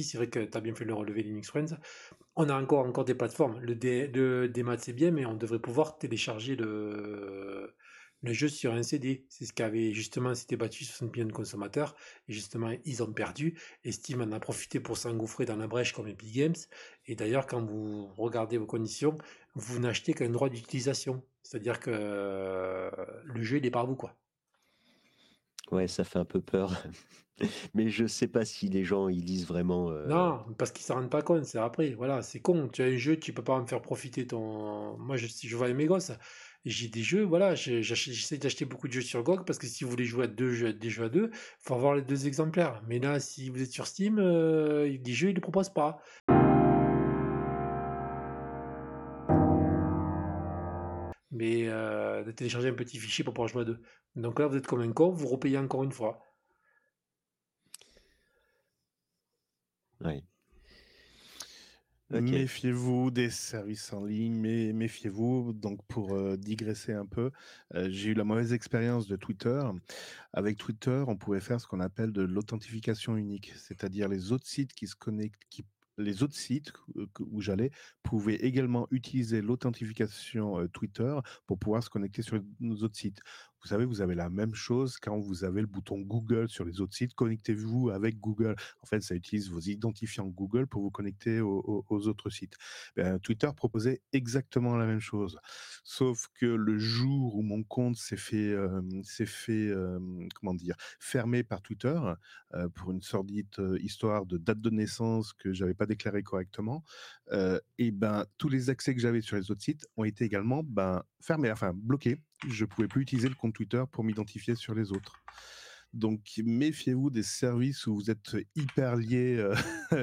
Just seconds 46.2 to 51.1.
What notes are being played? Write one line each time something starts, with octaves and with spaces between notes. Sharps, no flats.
C#2 C3 D#3 A#3 F4
G1 F2 D#3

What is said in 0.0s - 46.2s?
C'est vrai que tu as bien fait de le relever, Linux Friends. On a encore, encore des plateformes. Le, le DMAT, c'est bien, mais on devrait pouvoir télécharger le, le jeu sur un CD. C'est ce qu'avait justement s'était battu 60 millions de consommateurs. Et justement, ils ont perdu. Et Steam en a profité pour s'engouffrer dans la brèche comme Epic Games. Et d'ailleurs, quand vous regardez vos conditions, vous n'achetez qu'un droit d'utilisation. C'est-à-dire que euh, le jeu, il n'est pas à vous, quoi. Ouais, ça fait un peu peur. Mais je sais pas si les gens ils lisent vraiment. euh, Non, parce qu'ils ne s'en rendent pas compte, c'est après. Voilà, c'est con. Tu as un jeu, tu peux pas en faire profiter ton. Moi, je, je vois mes gosses, j'ai des jeux, voilà, j'essaie d'acheter beaucoup de jeux sur GOG parce que si vous voulez jouer à deux jeux, des jeux à deux, faut avoir les deux exemplaires. Mais là, si vous êtes sur Steam, euh, des jeux, ils ne proposent pas.